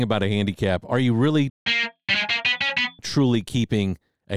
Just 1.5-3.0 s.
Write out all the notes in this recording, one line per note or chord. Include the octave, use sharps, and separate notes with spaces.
A#3
G3
G#3
A#3
B3
C#4
B3